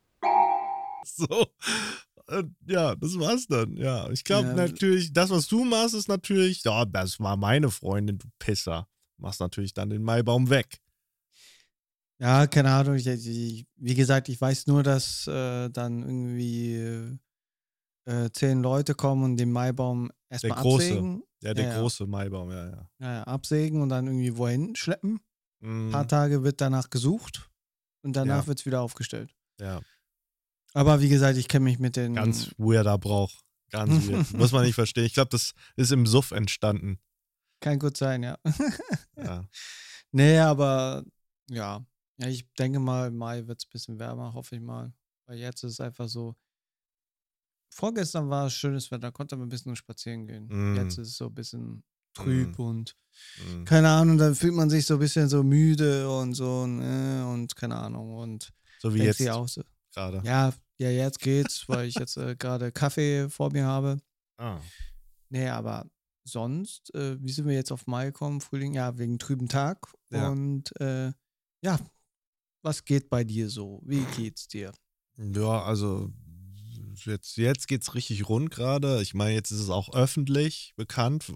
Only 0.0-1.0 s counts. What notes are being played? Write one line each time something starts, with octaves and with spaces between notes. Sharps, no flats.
F#4 F5 G5 G#5 A#5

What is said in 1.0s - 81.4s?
so. Und ja, das war's dann. Ja, ich glaube Ja. natürlich, das, was du machst, ist natürlich, ja, das war meine Freundin, du Pisser. Machst natürlich dann den Maibaum weg. Ja, keine Ahnung. Ich, ich, wie gesagt, ich weiß nur, dass äh, dann irgendwie äh, zehn Leute kommen und den Maibaum erstmal absägen. Ja, der Ja, ja. große Maibaum, ja, ja. Ja, ja, absägen und dann irgendwie wohin schleppen. Ein Mhm. paar Tage wird danach gesucht und danach Ja. wird es wieder aufgestellt. Ja, Aber wie gesagt, ich kenne mich mit den. ganz weirder Brauch. Ganz weird. Muss man nicht verstehen. Ich glaube, das ist im Suff entstanden. Kann gut sein, ja. Ja. nee, aber ja. Ja, ich denke mal, im Mai wird es ein bisschen wärmer, hoffe ich mal. Weil jetzt ist es einfach so. Vorgestern war es schönes Wetter, konnte man ein bisschen spazieren gehen. Mm. Jetzt ist es so ein bisschen trüb und Mhm. keine Ahnung, dann fühlt man sich so ein bisschen so müde und so ne, und keine Ahnung. Und So wie jetzt auch so, gerade. ja, ja, jetzt geht's, weil ich jetzt äh, gerade Kaffee vor mir habe. Ah. Nee, aber sonst, äh, wie sind wir jetzt auf Mai gekommen? Frühling, ja, wegen trüben Tag. Ja. Und äh, ja, was geht bei dir so? Wie geht's dir? Ja, also jetzt, jetzt geht's richtig rund gerade. Ich meine, jetzt ist es auch öffentlich bekannt,